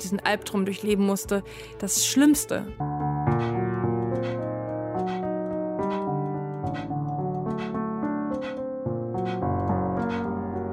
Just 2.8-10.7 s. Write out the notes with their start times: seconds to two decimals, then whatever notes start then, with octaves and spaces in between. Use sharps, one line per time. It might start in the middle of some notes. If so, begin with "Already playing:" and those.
Already playing: D2 D3
3.00 D2
3.27 A#2
3.55 F#3
3.83 A#2
4.11 C4
4.39 D#4
4.68 D#4
4.94 F#3
5.23 D#4
5.51 D#4
5.79 G3
6.07 D3
6.34 D4
6.63 A1
6.90 D3
7.18 F#3
7.46 A3
7.74 A3
8.03 D4
8.30 C4
8.57 C4
8.86 A#2
9.14 F#3
9.42 F#1
9.69 F#2
9.97 A#3
10.25 G3
10.53 F#4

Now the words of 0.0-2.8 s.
diesen Albtraum durchleben musste, das Schlimmste,